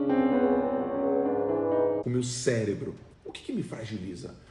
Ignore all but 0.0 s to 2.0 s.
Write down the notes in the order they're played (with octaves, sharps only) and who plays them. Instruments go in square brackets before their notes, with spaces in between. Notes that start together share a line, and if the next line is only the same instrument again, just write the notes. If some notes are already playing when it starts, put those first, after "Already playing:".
Already playing: [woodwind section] C#3 [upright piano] C#4 D4
[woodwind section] C#2 [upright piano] C4
[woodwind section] C#3 [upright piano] B3
[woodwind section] C#2
[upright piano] C4
[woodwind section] F#3
[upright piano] C#4
[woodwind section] C#2
[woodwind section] G#2 [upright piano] D4
[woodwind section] E3 [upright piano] D4
[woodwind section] G#2 [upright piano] D#4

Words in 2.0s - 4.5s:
com o meu cérebro. O que, que me fragiliza?